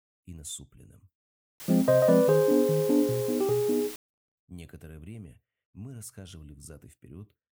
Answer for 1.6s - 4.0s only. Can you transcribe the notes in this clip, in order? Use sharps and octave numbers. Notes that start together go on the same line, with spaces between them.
F3 G#3 C4
C3 C5 D#5
D#5
F3 G#3 C4 B4 D5
D#3 G#4 C5
B3 D4
D#3
B3 D4
B2
B3 D#4
G4
B2 G#4
B3 D#4